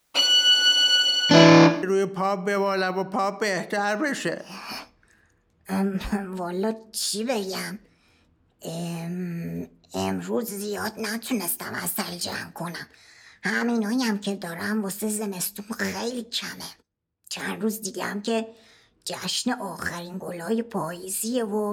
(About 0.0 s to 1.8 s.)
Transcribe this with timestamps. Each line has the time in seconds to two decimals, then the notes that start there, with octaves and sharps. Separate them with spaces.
0.14 F#6
1.31 E3 D4 E4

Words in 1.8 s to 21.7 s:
روی پام بمالم و پام بهتر بشه. والا چی بگم؟ امروز زیاد نتونستم اصل جمع کنم. همینایی هم که دارم واسه زمستون خیلی کمه. چند روز دیگه هم که جشن آخرین گلای پاییزیه و